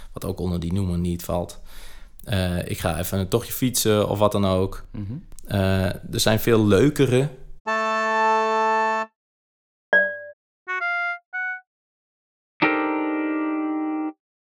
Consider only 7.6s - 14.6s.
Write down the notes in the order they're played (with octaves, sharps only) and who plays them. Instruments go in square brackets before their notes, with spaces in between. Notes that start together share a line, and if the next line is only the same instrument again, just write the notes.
[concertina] A3 A4 A5
[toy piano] D5
[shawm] F#4
F5
F#5
[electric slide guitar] D4 D#4 G4 A4 A#4 C5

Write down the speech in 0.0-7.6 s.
Wat ook onder die noemer niet valt. Uh, ik ga even een tochtje fietsen of wat dan ook. Mm -hmm. er zijn veel leukere